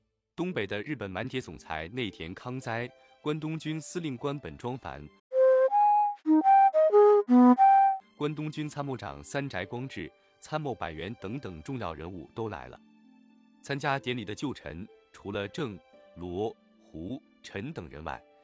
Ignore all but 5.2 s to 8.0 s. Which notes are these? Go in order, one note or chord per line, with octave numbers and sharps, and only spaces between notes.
C5
G#5
D#4
G5
D#5
G#4
B3
G5